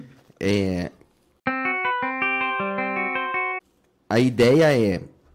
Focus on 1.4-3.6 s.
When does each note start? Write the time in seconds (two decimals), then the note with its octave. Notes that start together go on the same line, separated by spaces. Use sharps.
1.47 C4
1.65 F#4
1.85 B4
2.02 C4
2.22 G4
2.41 C5
2.60 G3
2.78 C4
2.96 F#4
3.15 C5
3.34 F#4